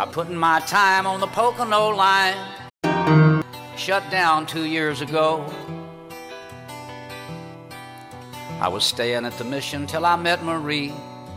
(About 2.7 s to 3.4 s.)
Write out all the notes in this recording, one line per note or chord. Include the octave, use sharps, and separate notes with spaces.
F2 D#4 G4
D#3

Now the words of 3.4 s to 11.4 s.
shut down two years ago. I was staying at the mission till I met Marie.